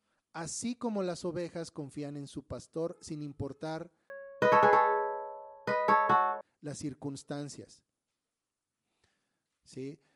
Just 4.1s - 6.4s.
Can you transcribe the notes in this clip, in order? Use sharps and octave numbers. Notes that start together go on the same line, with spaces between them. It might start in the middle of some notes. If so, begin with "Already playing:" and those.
Already playing: C#5
B4 D#5
A4 C#5
G#4 B4
A4 C#5
B4 D#5
A4 C#5
F#4 A4